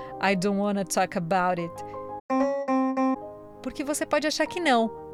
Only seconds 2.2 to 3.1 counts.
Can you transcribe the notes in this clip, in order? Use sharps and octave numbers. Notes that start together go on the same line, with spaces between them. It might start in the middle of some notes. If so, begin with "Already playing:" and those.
C4
C#4
C4
C4